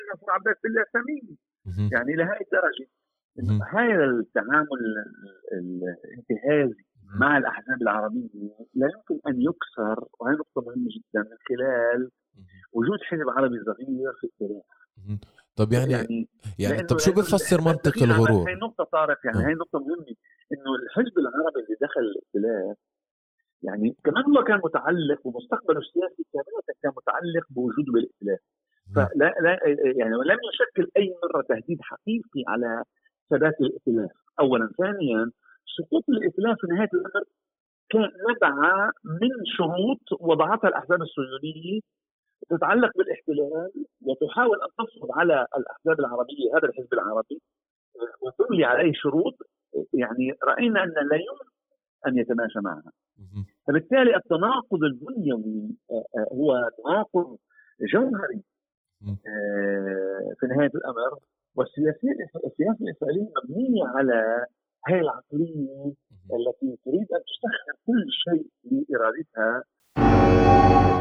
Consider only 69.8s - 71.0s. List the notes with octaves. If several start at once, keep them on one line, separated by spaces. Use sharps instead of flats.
G1 F#2 A#2 D3 F#4 G5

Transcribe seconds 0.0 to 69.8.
منصور عباس بالأسامي. يعني لهذه الدرجة. هذا التعامل الانتهازي مع الأحزاب العربية لا يمكن أن يكسر وهي نقطة مهمة جدا من خلال وجود حزب عربي صغير في التاريخ. طب يعني يعني, يعني طب شو بفسر منطق الغرور؟ هي نقطة طارق يعني هي نقطة مهمة. إنه الحزب العربي اللي دخل الائتلاف يعني كمان هو كان متعلق ومستقبله السياسي كمان كان متعلق بوجوده بالائتلاف فلا لا يعني لم يشكل أي مرة تهديد حقيقي على ثبات الائتلاف اولا ثانيا سقوط الائتلاف في نهاية الأمر كان نبع من شروط وضعتها الأحزاب الصهيونية تتعلق بالاحتلال وتحاول أن تفرض على الأحزاب العربية هذا الحزب العربي وتملي عليه شروط يعني رأينا أن لا يمكن أن يتماشى معها. فبالتالي التناقض البنيوي آه، آه، هو تناقض جوهري آه، في نهاية الأمر والسياسيه السياسة الاسرائيليه مبنيه على هاي العقليه التي تريد أن تستخدم كل شيء لإرادتها